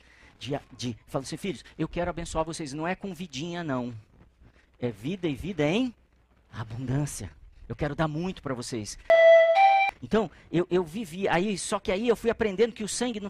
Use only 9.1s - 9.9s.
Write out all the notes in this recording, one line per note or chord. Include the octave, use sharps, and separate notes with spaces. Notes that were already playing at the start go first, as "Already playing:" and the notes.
Already playing: E5
G5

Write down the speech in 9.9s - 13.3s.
Então, eu, eu vivi aí, só que aí eu fui aprendendo que o sangue não